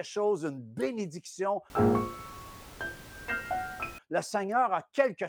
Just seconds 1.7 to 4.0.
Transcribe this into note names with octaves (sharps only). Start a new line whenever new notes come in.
A#1 G#2 A#3 G#4 G5 E6
C#6
G6
F6 G6 A#6 C7 E7
F#5
E6 D#7